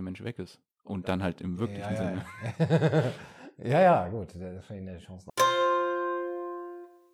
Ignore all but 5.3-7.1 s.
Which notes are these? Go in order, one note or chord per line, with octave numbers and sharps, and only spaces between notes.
F4 C5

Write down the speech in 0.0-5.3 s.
Mensch weg ist. Und dann halt im wirklichen ja, Sinne. Ja. ja, ja, gut, das für die Chancen